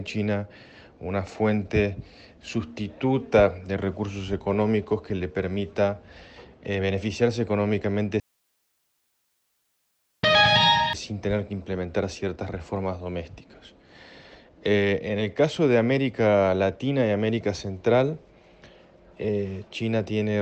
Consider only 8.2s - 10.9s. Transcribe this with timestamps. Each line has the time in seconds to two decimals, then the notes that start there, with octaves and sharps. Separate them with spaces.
10.24 D#5
10.35 G#5
10.46 G#5
10.57 A#5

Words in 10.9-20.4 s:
sin tener que implementar ciertas reformas domésticas. Eh, en el caso de América Latina y América Central, eh, China tiene